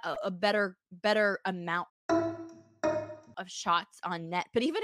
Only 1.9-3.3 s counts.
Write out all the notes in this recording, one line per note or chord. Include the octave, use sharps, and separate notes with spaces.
E4
D#4